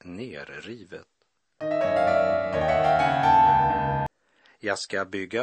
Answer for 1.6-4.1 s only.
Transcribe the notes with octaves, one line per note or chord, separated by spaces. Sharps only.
D#3 D#5
E5
F#2 C#5 D#5
F5
F#2 D5 E5
F#2
D#2 C#5 D#5
G5
E5 F#5
D#2
F5 G5
C#3 F#5 G#5
D#2 G5 A5
C#2
C#2